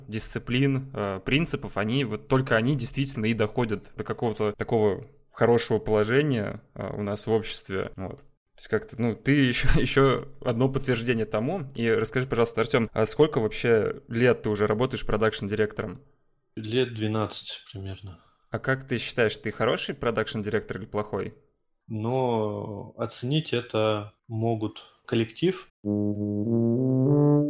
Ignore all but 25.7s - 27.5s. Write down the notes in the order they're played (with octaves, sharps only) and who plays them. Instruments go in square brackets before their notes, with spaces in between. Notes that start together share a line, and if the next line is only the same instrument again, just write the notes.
[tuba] G#2
G#2
A#2
C3
D3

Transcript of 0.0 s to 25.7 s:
дисциплин, э, принципов, они вот только они действительно и доходят до какого-то такого хорошего положения э, у нас в обществе. Вот. То есть как-то, ну, ты еще, еще одно подтверждение тому. И расскажи, пожалуйста, Артем, а сколько вообще лет ты уже работаешь продакшн-директором? Лет 12 примерно. А как ты считаешь, ты хороший продакшн-директор или плохой? Но оценить это могут коллектив,